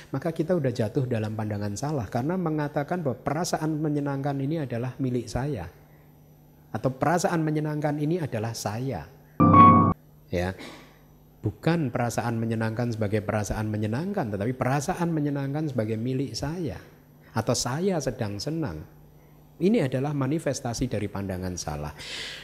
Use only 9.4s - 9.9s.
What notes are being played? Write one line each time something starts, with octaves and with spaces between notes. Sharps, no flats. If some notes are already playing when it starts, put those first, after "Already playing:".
Already playing: G2 E3 C4 D6
C#6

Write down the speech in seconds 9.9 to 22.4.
Ya. Bukan perasaan menyenangkan sebagai perasaan menyenangkan, tetapi perasaan menyenangkan sebagai milik saya atau saya sedang senang. Ini adalah manifestasi dari pandangan salah.